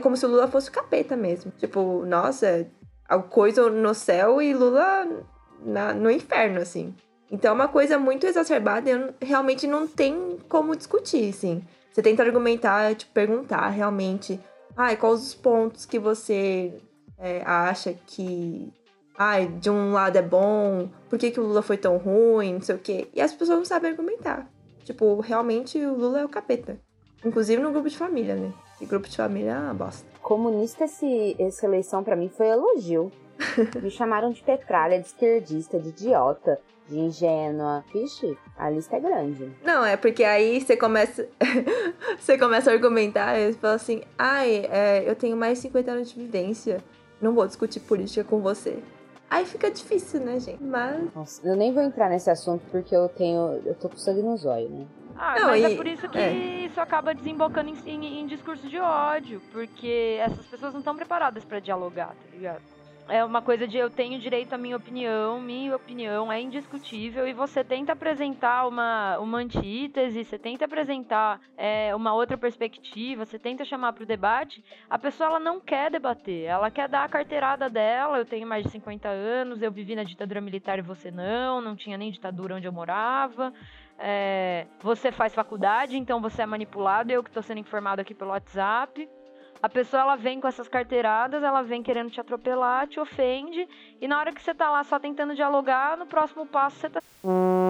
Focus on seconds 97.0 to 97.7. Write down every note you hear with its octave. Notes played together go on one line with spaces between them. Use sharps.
F#3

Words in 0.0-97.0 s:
como se o Lula fosse o capeta mesmo. Tipo, nossa, a coisa no céu e Lula na, no inferno, assim. Então é uma coisa muito exacerbada e realmente não tem como discutir, assim. Você tenta argumentar, tipo, perguntar realmente, ai, ah, quais os pontos que você é, acha que, ai, de um lado é bom, por que, que o Lula foi tão ruim, não sei o quê. E as pessoas não sabem argumentar. Tipo, realmente o Lula é o capeta. Inclusive no grupo de família, né? E grupo de família é uma bosta. Comunista, esse, essa eleição para mim foi elogio. Me chamaram de petralha, de esquerdista, de idiota, de ingênua. Vixe, a lista é grande. Não, é porque aí você começa. você começa a argumentar e fala assim: ai, é, eu tenho mais de 50 anos de vivência. Não vou discutir política com você. Aí fica difícil, né, gente? Mas. Nossa, eu nem vou entrar nesse assunto porque eu tenho. Eu tô com sangue no zóio, né? Ah, não, mas é e... é por isso que é. isso acaba desembocando em, em, em, discurso de ódio, porque essas pessoas não estão preparadas para dialogar, tá ligado? É uma coisa de eu tenho direito à minha opinião, minha opinião é indiscutível e você tenta apresentar uma, uma antítese, você tenta apresentar é, uma outra perspectiva, você tenta chamar para o debate, a pessoa ela não quer debater, ela quer dar a carteirada dela, eu tenho mais de 50 anos, eu vivi na ditadura militar e você não, não tinha nem ditadura onde eu morava, é, você faz faculdade, então você é manipulado, eu que estou sendo informado aqui pelo WhatsApp. A pessoa ela vem com essas carteiradas, ela vem querendo te atropelar, te ofende, e na hora que você tá lá só tentando dialogar, no próximo passo você tá